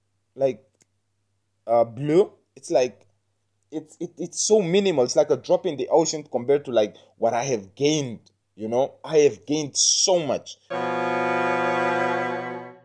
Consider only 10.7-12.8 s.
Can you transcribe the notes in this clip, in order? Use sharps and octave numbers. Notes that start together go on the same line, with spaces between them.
B2 F3 C#5